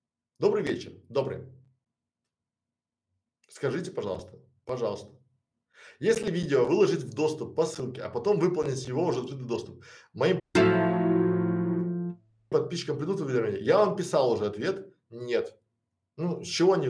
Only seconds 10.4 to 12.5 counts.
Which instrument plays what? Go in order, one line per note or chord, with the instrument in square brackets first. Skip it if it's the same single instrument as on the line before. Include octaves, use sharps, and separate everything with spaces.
[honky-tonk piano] A2 F#3 [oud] F3 E4 A4